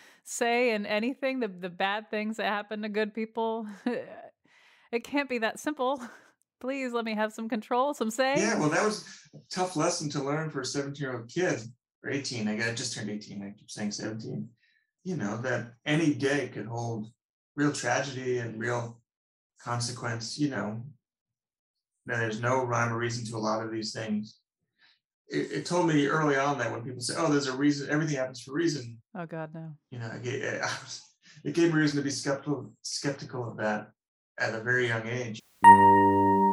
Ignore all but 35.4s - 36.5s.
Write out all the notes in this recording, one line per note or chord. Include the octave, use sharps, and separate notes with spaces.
G2 A#5